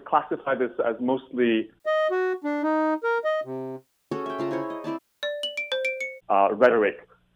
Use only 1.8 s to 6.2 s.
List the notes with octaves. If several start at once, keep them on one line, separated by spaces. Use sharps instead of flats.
D#5
F#4
D4
D#4
A#4
D#5
C3
C#4 F#4 G#4 A4
E5 G5
C#3 F4 A5 A#5
E4 G#4 C5 C#5
D#5
C4 E4 D5 A5
D5
F#7
D7
C5
D7
C#7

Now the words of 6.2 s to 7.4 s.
uh, rhetoric,